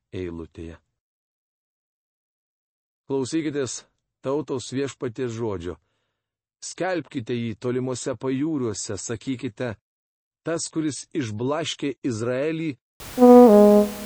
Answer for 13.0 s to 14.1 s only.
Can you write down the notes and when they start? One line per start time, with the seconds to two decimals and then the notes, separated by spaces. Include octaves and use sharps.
13.18 B3
13.49 G#3